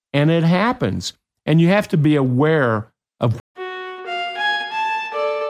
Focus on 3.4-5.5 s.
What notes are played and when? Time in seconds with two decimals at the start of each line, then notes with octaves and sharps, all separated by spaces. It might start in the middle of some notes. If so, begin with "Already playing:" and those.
3.57 F#4
4.06 F5
4.37 G#5
4.72 A5
5.13 A4 D5